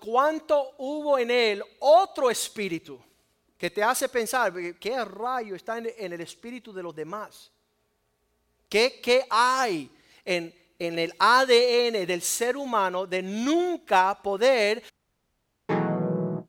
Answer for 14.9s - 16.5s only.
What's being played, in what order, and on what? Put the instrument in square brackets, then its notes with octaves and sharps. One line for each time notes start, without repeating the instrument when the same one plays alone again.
[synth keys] B2 D#3 E3 F#3 G#3 A3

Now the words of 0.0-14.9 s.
cuanto hubo en él otro espíritu, que te hace pensar, ¿qué rayo está en, el espíritu de los demás? ¿Qué, qué hay en, en el ADN del ser humano de nunca poder